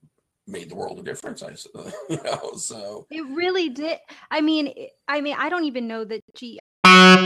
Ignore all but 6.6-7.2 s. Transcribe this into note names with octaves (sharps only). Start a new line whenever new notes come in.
F#3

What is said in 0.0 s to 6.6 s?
made the world a difference. I you know, so it really did. I mean, I mean, I don't even know that she.